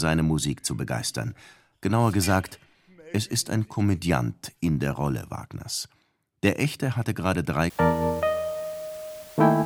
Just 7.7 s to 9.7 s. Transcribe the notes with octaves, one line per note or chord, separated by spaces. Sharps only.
E2 A#4 D5 A5
D#5
D#3 A3 A#3 E4 G5 G#5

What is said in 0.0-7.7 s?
seine Musik zu begeistern. Genauer gesagt, es ist ein Komödiant in der Rolle Wagners. Der Echte hatte gerade drei